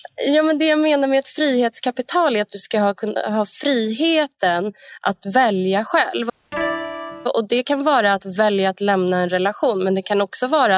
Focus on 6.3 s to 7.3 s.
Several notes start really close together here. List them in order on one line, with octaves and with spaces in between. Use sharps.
D4 E4 D5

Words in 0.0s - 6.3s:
Ja, men det jag menar med ett frihetskapital är att du ska ha, ha friheten att välja själv.